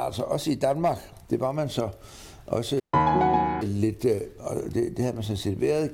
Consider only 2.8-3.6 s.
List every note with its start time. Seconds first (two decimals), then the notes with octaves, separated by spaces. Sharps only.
2.93 D#2 B5
3.07 G#5
3.14 F#3
3.21 F#5
3.33 F#3 G#5